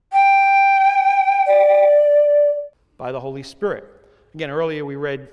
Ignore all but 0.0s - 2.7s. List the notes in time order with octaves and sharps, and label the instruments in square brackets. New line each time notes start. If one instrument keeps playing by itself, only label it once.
[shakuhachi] G5
[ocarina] D5